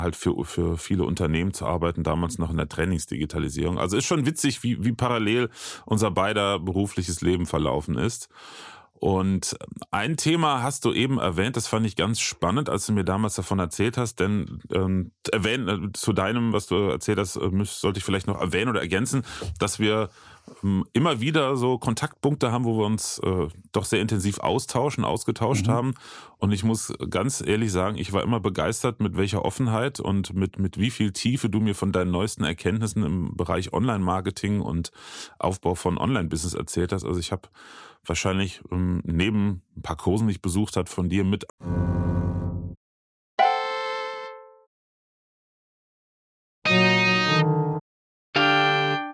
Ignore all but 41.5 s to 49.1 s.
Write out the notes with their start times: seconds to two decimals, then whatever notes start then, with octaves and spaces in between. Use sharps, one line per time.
41.62 G1 F2
43.39 A4 C5 E5 F#5 G5
46.66 A#2 F#3 D#4
47.26 D3 D#3
48.36 D3 D4 G4 F5 G5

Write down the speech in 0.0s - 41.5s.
halt für, für viele Unternehmen zu arbeiten, damals noch in der Trainingsdigitalisierung. Also ist schon witzig, wie, wie parallel unser beider berufliches Leben verlaufen ist. Und ein Thema hast du eben erwähnt, das fand ich ganz spannend, als du mir damals davon erzählt hast, denn ähm, erwähnen, äh, zu deinem, was du erzählt hast, äh, sollte ich vielleicht noch erwähnen oder ergänzen, dass wir immer wieder so Kontaktpunkte haben, wo wir uns äh, doch sehr intensiv austauschen, ausgetauscht mhm. haben. Und ich muss ganz ehrlich sagen, ich war immer begeistert, mit welcher Offenheit und mit, mit wie viel Tiefe du mir von deinen neuesten Erkenntnissen im Bereich Online-Marketing und Aufbau von Online-Business erzählt hast. Also ich habe wahrscheinlich ähm, neben ein paar Kursen, die ich besucht hat, von dir mit